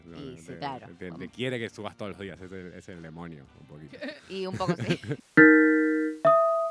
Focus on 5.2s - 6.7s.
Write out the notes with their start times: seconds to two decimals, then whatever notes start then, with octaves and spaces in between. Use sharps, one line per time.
5.37 D#4 A#4 F6 G6 A6 B6
6.25 E5 D#6